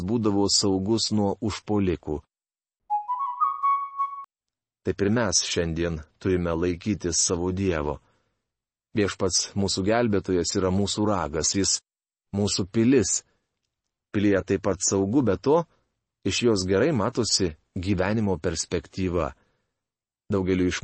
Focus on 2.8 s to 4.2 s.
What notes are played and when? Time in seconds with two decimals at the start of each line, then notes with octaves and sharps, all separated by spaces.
2.90 G#5
3.08 B5
3.19 C#6
3.26 B5
3.40 D#6
3.43 C#6
3.62 C#6
3.99 C#6